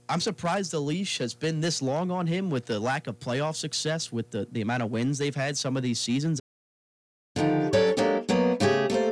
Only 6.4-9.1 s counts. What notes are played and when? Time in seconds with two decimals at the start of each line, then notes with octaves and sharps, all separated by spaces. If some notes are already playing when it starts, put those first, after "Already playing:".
7.36 D3 D#3 F3 G4
7.73 F#3 C#4 D4 A4 C#5 D5
7.97 F#3 G#3 A#3 D4 G4 A4
8.29 B2 F#3 A#3 B3
8.60 C#3 A3 G4 G#4
8.90 A3 A#3 A4 C5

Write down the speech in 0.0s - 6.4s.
I'm surprised the leash has been this long on him with the lack of playoff success, with the, the amount of wins they've had some of these seasons.